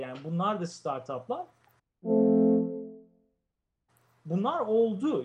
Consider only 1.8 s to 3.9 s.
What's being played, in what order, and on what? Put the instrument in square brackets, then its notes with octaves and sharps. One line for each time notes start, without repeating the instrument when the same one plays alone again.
[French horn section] F3 A3 C4